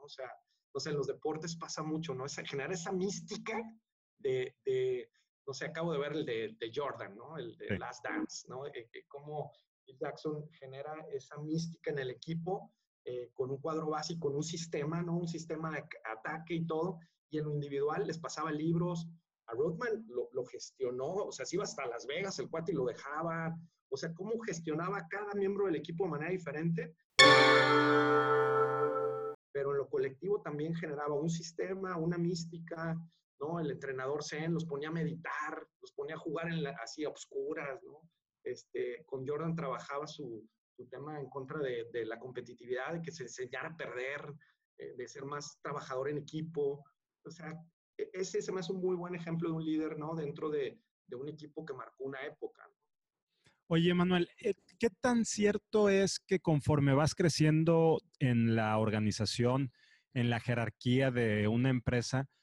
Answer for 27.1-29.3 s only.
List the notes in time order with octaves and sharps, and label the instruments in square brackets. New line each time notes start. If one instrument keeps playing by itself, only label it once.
[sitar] C3 D4 [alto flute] A4 [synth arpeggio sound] C#6 A6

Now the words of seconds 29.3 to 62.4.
pero en lo colectivo también generaba un sistema, una mística, ¿no? El entrenador Zen los ponía a meditar, los ponía a jugar en así a obscuras, ¿no? Este, con Jordan trabajaba su, tema en contra de, la competitividad, de que se enseñara a perder, eh, de ser más trabajador en equipo. O sea, e, ese se me hace un muy buen ejemplo de un líder, ¿no? Dentro de, un equipo que marcó una época. Oye, Manuel, eh, ¿qué tan cierto es que conforme vas creciendo en la organización, en la jerarquía de una empresa,